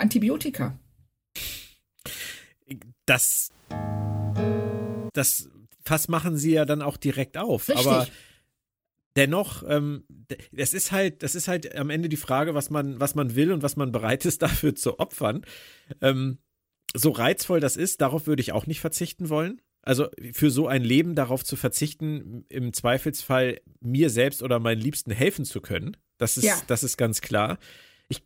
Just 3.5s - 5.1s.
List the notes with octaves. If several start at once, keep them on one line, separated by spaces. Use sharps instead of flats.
D#2 G#2
A#2 G#3 A3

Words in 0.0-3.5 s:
Antibiotika. Das,